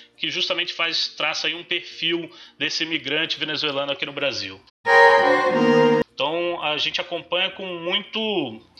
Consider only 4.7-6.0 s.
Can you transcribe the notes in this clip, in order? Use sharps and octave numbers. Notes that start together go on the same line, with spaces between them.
G#4 A#4 C#5 G5 B5 C6
D4 F#4 C5
D#3 A#3 B3 A#4 C5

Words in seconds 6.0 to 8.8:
Então a gente acompanha com muito,